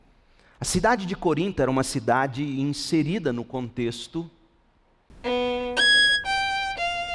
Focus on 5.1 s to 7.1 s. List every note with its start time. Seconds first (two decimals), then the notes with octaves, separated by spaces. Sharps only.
5.24 B3
5.77 G#6
6.26 G5
6.78 F5